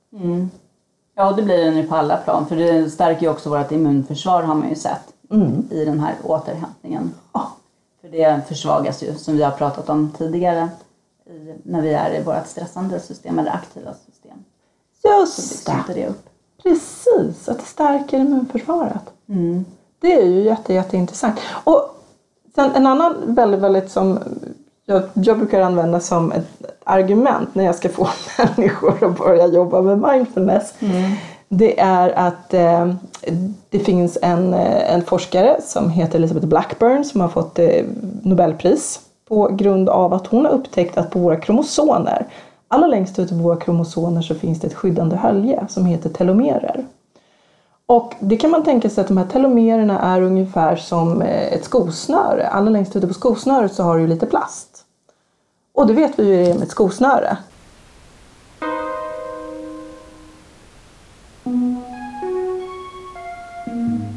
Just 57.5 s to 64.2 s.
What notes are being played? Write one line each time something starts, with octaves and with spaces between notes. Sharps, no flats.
D#4 B4 C5
B3
G#5
F#4
C#6
F5
A#3
G#2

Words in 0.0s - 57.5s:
Mm. Ja, det blir den ju på alla plan. För det stärker ju också vårt immunförsvar har man ju sett Mm. i den här återhämtningen. För det försvagas ju, som vi har pratat om tidigare, i, när vi är i vårt stressande system eller aktiva system. Just det! det upp. Precis, att det stärker immunförsvaret. Mm. Det är ju jätte, jätteintressant. Och sen en annan väldigt, väldigt som jag, jag brukar använda som ett argument när jag ska få människor att börja jobba med mindfulness. Det är att eh, det finns en, eh, en forskare som heter Elizabeth Blackburn som har fått eh, Nobelpris på grund av att hon har upptäckt att på våra kromosomer, allra längst ut på våra kromosomer så finns det ett skyddande hölje som heter telomerer. Och det kan man tänka sig att de här telomererna är ungefär som eh, ett skosnöre. Allra längst ute på skosnöret så har du ju lite plast. Och det vet vi ju hur det är med ett skosnöre.